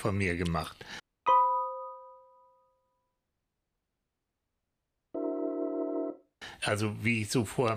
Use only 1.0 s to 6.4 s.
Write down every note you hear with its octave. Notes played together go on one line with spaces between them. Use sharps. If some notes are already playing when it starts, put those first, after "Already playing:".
C5 B5 D#6
D4 E4 F#4 A#4 C5 E5